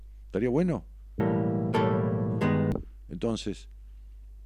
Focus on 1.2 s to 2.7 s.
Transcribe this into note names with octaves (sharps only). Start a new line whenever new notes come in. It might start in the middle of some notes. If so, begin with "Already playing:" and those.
Already playing: B1 A2 E3 G3 A#3 A4
B1 A2 E3 G3 A#3 A4
G2 D#3 G#3 B3